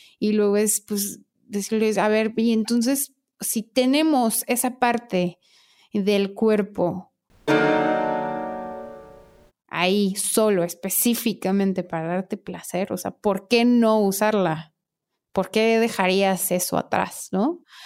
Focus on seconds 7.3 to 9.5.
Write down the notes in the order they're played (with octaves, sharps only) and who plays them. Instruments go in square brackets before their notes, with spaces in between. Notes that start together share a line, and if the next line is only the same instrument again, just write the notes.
[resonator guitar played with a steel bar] D#3 F#3 A#3 D4 D#4 A4